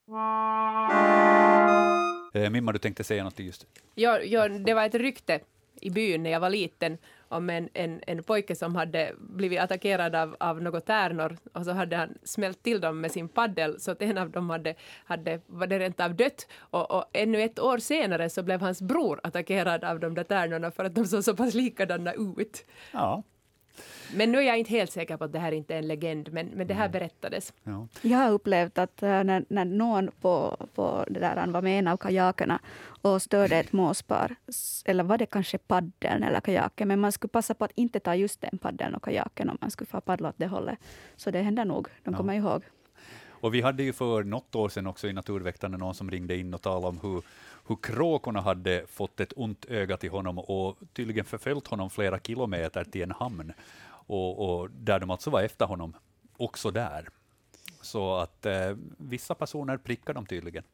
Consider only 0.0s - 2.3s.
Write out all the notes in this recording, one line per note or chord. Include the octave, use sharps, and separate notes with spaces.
A3
G#3 D4 F4 G4
D#6